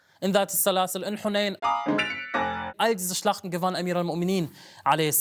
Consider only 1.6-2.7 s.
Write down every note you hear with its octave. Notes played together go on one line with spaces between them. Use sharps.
F5 G#5 A#5 B5 D6 D#6
G#1 G#2 D3 G#3
E6 F#6 A6 B6 D7 F7
C#7
F1 G#5 A5 D6 F#6 A#6